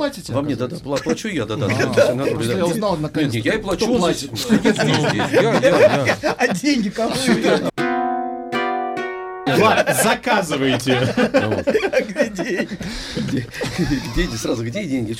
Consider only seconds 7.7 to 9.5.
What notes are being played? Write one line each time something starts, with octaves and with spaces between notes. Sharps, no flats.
B3 C4 F4
B3 F4 G4 D5
F#4 A#4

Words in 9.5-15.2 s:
Заказывайте. Где деньги? Где, где сразу, где деньги?